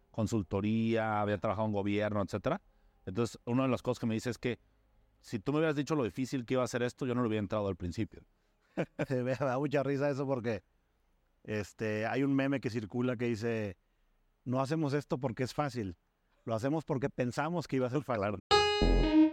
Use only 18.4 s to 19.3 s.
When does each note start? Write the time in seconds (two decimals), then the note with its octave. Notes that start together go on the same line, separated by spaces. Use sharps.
18.51 G#4
18.82 F1
19.03 D#4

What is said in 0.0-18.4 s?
consultoría, había trabajado en gobierno, etcétera. Entonces, una de las cosas que me dice es que si tú me hubieras dicho lo difícil que iba a ser esto, yo no lo hubiera entrado al principio. me da mucha risa eso porque este, hay un meme que circula que dice, no hacemos esto porque es fácil, lo hacemos porque pensamos que iba a ser fácil,